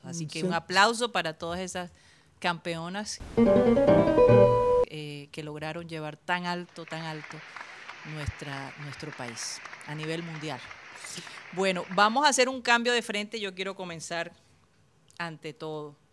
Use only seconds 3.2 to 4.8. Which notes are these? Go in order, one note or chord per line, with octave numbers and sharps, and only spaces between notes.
A#3
G2 G3 G#3
B3
A#3
C#4
G#2 E3 G3 D#4
E4
D#4
B4
A#2 G3 B4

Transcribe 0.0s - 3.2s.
Así que un aplauso para todas esas campeonas